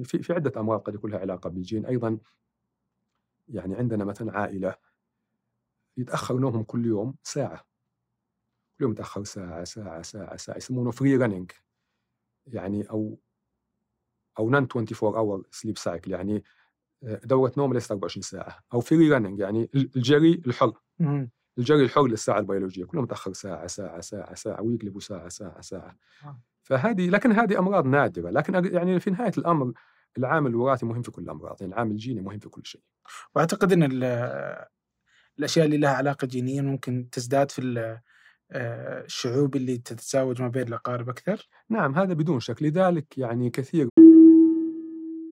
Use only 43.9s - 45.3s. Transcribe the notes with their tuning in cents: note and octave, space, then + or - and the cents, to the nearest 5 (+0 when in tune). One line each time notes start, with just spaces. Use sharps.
E4 -30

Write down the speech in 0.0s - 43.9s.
في في عدة أمراض قد يكون لها علاقة بالجين. أيضا يعني عندنا مثلا عائلة يتأخر نومهم كل يوم ساعة. كل يوم يتأخر ساعة ساعة ساعة ساعة. يسمونه free running يعني أو أو non 24 hour sleep cycle يعني آه، دورة نوم ليست 24 ساعة. أو free running يعني الجري الحر. الجري الحر للساعة البيولوجية. كل يوم متأخر ساعة ساعة ساعة ساعة. ويقلبوا ساعة ساعة ساعة. آه. فهذه لكن هذه أمراض نادرة. لكن يعني في نهاية الأمر العامل الوراثي مهم في كل الأمراض. يعني العامل الجيني مهم في كل شيء. وأعتقد إن الأشياء اللي لها علاقة جينيا ممكن تزداد في آه، الشعوب اللي تتزاوج ما بين الأقارب أكثر؟ نعم هذا بدون شك لذلك يعني كثير